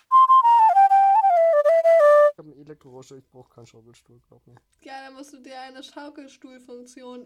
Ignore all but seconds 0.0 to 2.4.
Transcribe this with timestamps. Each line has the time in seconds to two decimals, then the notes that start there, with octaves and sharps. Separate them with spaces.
0.12 C6
0.28 C6
0.43 A#5
0.59 A5
0.69 F5
0.75 G5
0.90 G5
1.15 A5
1.22 G5
1.30 F5
1.37 E5
1.53 D5
1.64 D5
1.69 E5
1.84 E5
2.00 D5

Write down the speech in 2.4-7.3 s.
habe einen Elektrorollstuhl, ich brauche keinen Schaukelstuhl, glaub mir. Ja, dann musst du dir eine Schaukelstuhlfunktion